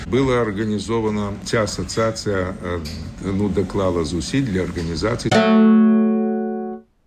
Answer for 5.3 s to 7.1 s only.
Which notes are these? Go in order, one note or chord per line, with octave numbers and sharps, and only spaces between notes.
F#3 A3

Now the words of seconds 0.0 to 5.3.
Була ця асоціація, ну доклала зусиль для організації